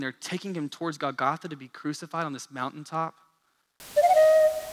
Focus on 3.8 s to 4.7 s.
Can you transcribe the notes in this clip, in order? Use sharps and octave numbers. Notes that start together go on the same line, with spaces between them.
D5
F5
F#5
D#5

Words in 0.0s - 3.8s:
they're taking him towards Golgotha to be crucified on this mountaintop.